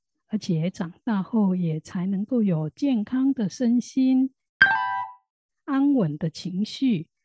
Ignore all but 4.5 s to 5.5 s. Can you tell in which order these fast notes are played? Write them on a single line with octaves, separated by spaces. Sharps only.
G6 G5 A5 B5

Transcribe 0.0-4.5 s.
而且长大后也才能够有健康的身心、